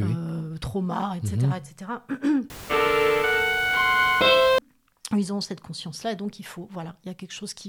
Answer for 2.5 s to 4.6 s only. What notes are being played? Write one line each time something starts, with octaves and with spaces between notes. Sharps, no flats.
D3 A4 A#4
F#5
C6
C5 E5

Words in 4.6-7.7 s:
Ils ont cette conscience-là, et donc il faut, voilà, il y a quelque chose qui